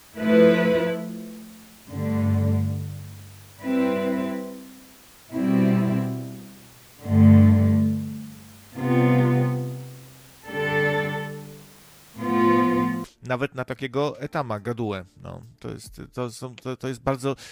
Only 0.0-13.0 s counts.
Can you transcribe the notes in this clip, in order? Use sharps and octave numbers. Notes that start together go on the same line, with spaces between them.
F3 A3 E4 B4
G2 D3 A3
G3 C4 E4 B4
B2 G3 C4 E4
G2 D3 A3
C3 G3 B3 F4
D3 G3 D4 A4
A2 F3 B3 F4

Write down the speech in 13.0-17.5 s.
nawet na takiego etama, gadułę. No, to jest, to są, to, to jest bardzo,